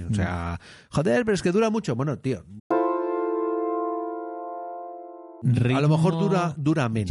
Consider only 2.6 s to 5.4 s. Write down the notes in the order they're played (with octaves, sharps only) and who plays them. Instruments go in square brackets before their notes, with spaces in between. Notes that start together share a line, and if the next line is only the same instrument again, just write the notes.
[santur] E4 F4 A4 C5